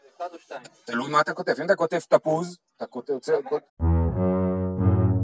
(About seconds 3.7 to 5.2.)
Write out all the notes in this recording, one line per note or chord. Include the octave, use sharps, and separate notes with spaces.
E2
F#2
F#2 A2